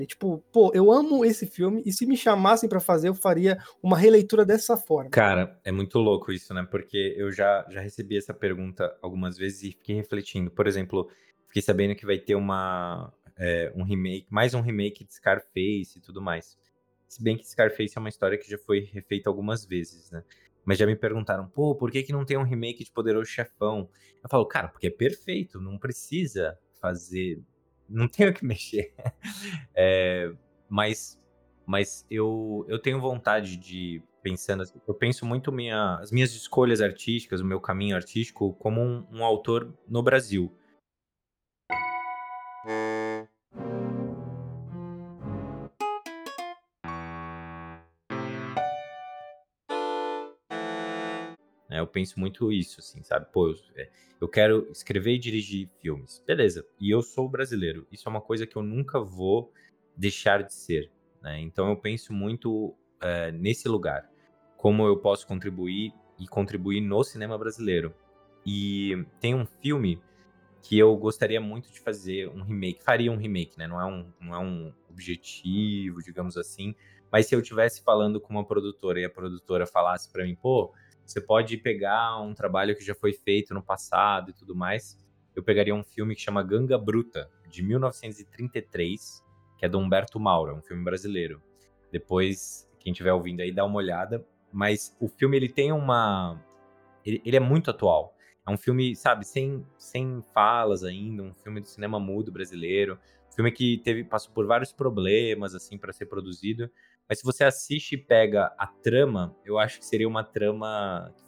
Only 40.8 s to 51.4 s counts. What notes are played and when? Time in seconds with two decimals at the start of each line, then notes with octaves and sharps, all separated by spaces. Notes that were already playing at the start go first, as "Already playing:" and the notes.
41.70 F#5 B5 C#7
42.66 A2
43.54 B2 D#3 G3 A#3 C4
44.05 E2 B2
44.67 F3
45.18 A1 G2 C#3 E3 G#3
45.80 G#4
46.06 E4
46.26 C#5
46.38 F4
46.84 E2 C#6
48.10 A2 C3
48.57 D5 F#5
49.70 D4 F4 A4 B4
50.51 E3 F3 A3 F#5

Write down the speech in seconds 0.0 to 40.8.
Tipo, pô, eu amo esse filme e se me chamassem para fazer, eu faria uma releitura dessa forma. Cara, é muito louco isso, né? Porque eu já, já recebi essa pergunta algumas vezes e fiquei refletindo. Por exemplo, fiquei sabendo que vai ter uma, é, um remake, mais um remake de Scarface e tudo mais. Se bem que Scarface é uma história que já foi refeita algumas vezes, né? Mas já me perguntaram, pô, por que, que não tem um remake de Poderoso Chefão? Eu falo, cara, porque é perfeito, não precisa fazer, não tenho que mexer. é, mas mas eu, eu tenho vontade de, pensando assim, eu penso muito minha, as minhas escolhas artísticas, o meu caminho artístico, como um, um autor no Brasil.